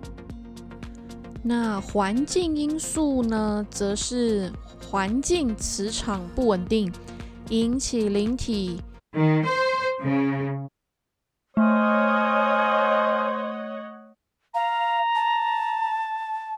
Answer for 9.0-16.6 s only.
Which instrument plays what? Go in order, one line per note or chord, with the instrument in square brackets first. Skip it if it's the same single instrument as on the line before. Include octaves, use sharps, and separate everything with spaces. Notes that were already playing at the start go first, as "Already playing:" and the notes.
[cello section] D#3
C5
C#3
[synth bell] A3 [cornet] C5 [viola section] C#5 D#5 F#5 [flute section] G#5 D#6 F6
[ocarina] F5 [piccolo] A#5
[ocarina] A5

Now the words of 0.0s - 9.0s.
那环境因素呢，则是环境磁场不稳定，引起灵体